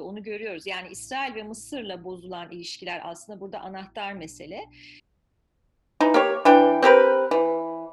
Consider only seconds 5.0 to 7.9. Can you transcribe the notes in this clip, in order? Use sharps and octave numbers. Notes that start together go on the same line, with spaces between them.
E3 D#4
A#3 G4 C#5
E3 D4 G5
C4 G4 A#4 B4
E3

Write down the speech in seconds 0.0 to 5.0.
Onu görüyoruz. Yani İsrail ve Mısır'la bozulan ilişkiler aslında burada anahtar mesele.